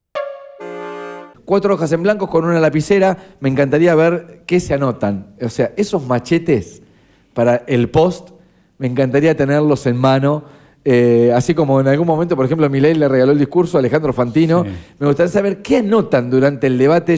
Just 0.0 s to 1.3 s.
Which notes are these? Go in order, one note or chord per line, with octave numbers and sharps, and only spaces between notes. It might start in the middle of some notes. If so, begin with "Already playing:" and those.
C#5 D5 F5
F3 D4 G#4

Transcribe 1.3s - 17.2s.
Cuatro hojas en blanco con una lapicera. Me encantaría ver qué se anotan. O sea, esos machetes para el post, me encantaría tenerlos en mano. Eh, así como en algún momento, por ejemplo, Milei le regaló el discurso a Alejandro Fantino. Sí. Me gustaría saber qué anotan durante el debate.